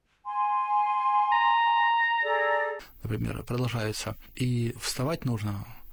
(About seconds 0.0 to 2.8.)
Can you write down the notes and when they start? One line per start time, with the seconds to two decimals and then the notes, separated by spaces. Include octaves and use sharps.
0.25 G#5 C6
1.32 A#5
2.23 G#4 A4 D5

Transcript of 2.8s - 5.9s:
например, продолжаются. И вставать нужно,